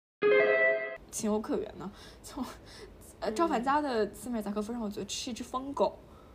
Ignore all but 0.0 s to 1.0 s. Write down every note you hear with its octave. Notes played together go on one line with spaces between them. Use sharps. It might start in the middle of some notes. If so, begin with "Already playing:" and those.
G#4
C5
E5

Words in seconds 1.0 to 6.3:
情有可原呢。从呃赵凡家的斯美扎科夫让我觉得是一只疯狗，